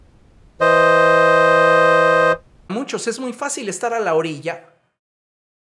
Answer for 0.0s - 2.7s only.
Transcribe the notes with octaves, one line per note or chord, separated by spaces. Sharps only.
E3 C5 D#5